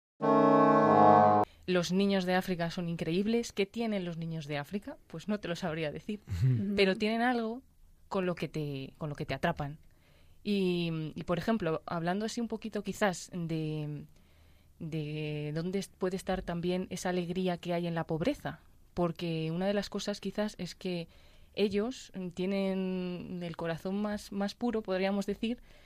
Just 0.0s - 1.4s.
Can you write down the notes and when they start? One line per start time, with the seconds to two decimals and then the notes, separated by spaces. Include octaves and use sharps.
0.22 D#3 A3 C#4
0.85 G#2